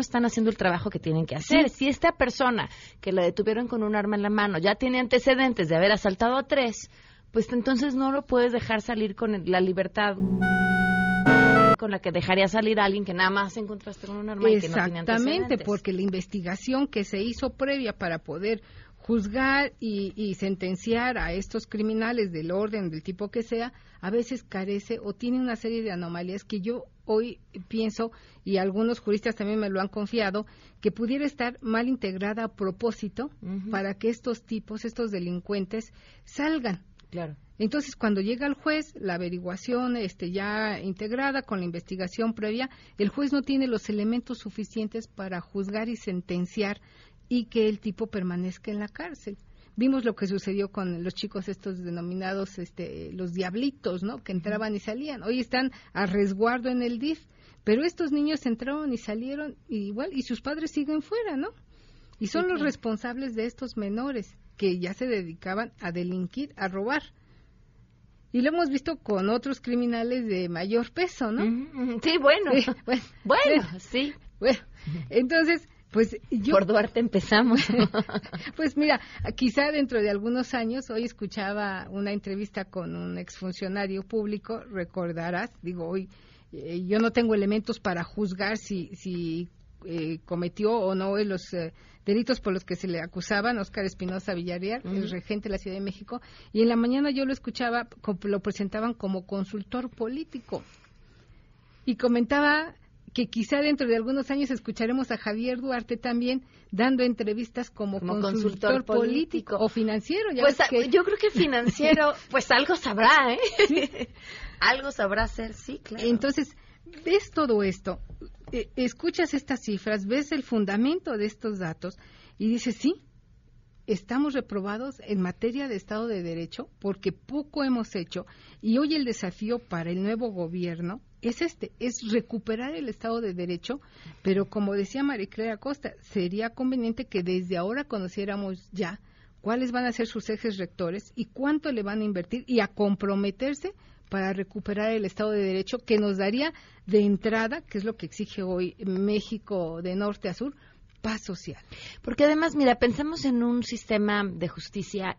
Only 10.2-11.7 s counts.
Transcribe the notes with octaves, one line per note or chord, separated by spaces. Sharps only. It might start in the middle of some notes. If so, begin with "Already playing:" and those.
Already playing: B1 B2 G3
F#5
C2 C3 D#3 A3 C4 F#5
E5